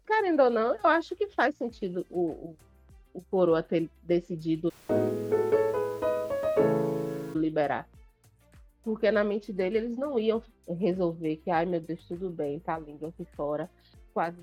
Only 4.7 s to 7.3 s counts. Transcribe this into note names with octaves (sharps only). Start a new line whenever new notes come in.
A2 G#3 B3 D#4 F#4
F#4 A4
A4 C#5
G#4 B4
B4 D#5
C#5
D#5
C#3 E3 A3 A4 C#5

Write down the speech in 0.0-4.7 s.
querendo ou não, eu acho que faz sentido o, o, o Coroa ter decidido